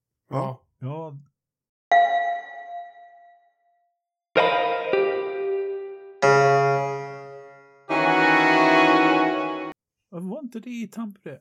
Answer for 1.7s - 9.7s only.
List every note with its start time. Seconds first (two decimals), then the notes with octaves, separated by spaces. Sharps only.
1.92 F5
4.37 A#4 C5 D#5 F5 F#5 B5
4.93 G4
6.23 C#3
7.90 D#3 E3 C#4 E4 F#4